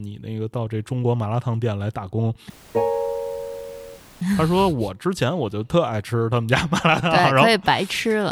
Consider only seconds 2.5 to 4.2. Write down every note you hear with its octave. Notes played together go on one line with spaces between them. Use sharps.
A#4 C#5 G#5